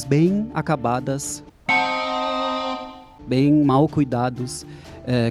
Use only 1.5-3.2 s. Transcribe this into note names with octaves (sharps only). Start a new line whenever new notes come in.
C4 D#4 F#5 A5 C#7